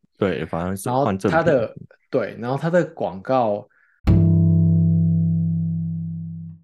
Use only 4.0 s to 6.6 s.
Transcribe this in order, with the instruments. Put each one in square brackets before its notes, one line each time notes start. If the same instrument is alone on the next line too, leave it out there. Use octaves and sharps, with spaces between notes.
[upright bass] G2 E3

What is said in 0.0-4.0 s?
对，反正是然后换正品他的对，然后它的广告